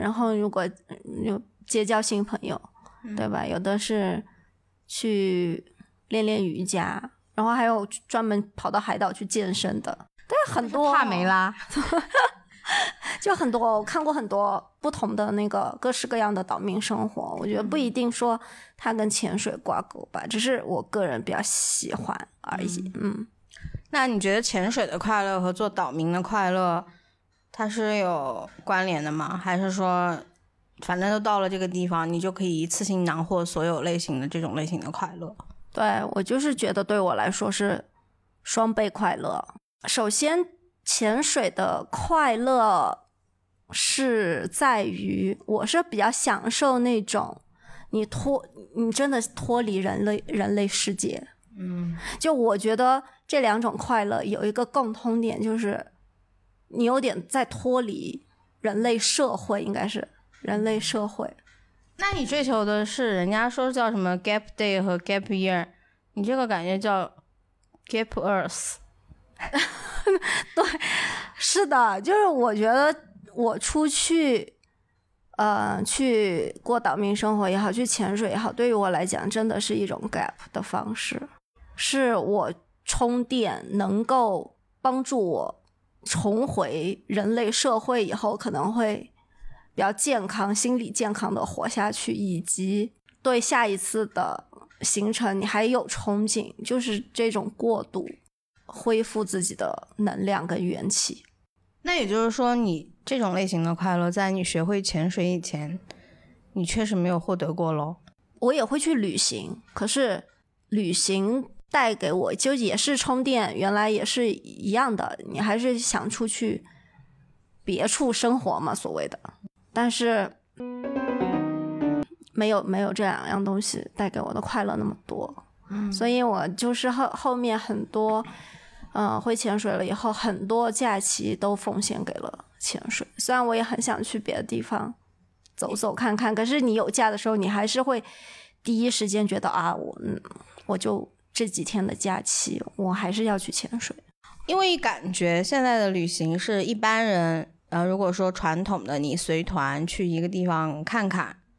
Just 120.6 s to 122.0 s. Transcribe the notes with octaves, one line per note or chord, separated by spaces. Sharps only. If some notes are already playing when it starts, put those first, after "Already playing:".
Already playing: B3 B4
C#4 C#5
C4 C5
B3 B4
F#3 F#4
D#3 D#4
D3 D4